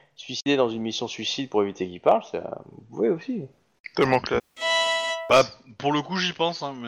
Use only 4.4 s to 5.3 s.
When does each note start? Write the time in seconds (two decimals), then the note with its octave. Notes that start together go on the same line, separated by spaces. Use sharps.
4.59 E5 B5